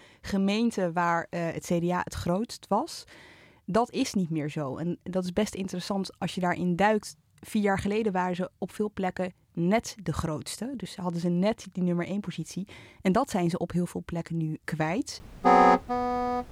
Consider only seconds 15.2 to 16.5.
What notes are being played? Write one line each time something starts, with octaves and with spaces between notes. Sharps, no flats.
F#3 B3 C4 G#4
B3